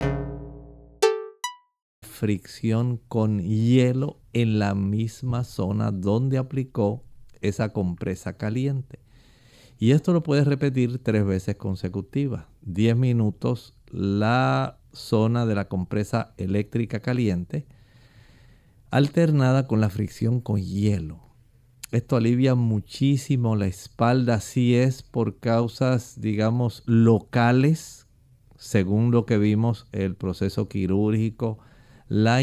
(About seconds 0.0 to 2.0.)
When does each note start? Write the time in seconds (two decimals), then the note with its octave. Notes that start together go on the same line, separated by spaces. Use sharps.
0.01 A#1 C#3
1.02 G4 A4
1.44 B5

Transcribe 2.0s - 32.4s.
fricción con hielo en la misma zona donde aplicó esa compresa caliente. Y esto lo puedes repetir tres veces consecutivas. 10 minutos la zona de la compresa eléctrica caliente alternada con la fricción con hielo. Esto alivia muchísimo la espalda si es por causas, digamos, locales según lo que vimos, el proceso quirúrgico, la